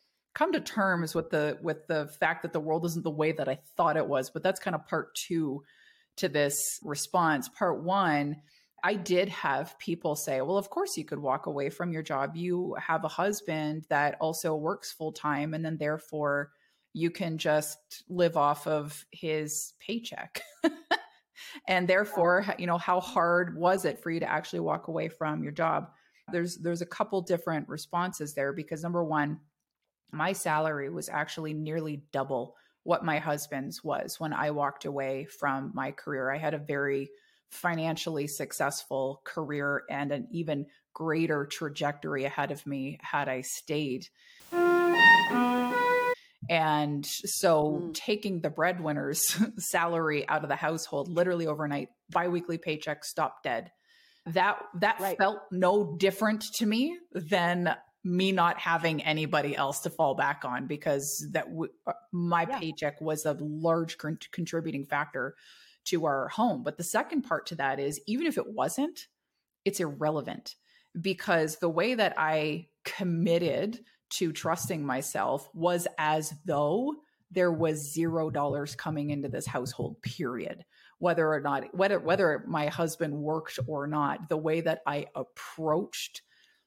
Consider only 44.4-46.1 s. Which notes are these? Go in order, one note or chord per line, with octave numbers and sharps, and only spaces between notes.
F4
A#5
B3
B4